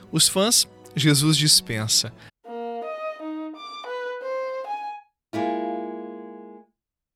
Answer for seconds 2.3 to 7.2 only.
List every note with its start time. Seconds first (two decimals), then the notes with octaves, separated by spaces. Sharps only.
2.46 A#3
2.84 D#5
3.22 D#4
3.56 D6
3.86 B4
4.22 C5
4.67 G#5
5.33 G#3 A#3 E4 F4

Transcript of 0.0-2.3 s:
Os fãs Jesus dispensa.